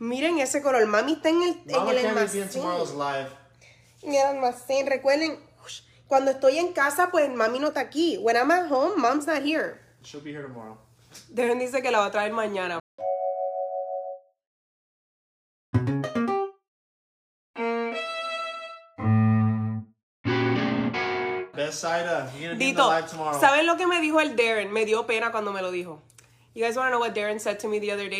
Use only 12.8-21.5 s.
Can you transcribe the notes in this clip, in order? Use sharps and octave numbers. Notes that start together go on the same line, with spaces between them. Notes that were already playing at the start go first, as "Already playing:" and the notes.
C#5 E5 F#5
B2
C#3
D#5
A#3
G4
A#3
E5
A2
A#2 C#4 F#4 G4 B5
D#2 B2 A3 C#4 G#4 D5
F#4 A#4 E5 F#5 G#5 B5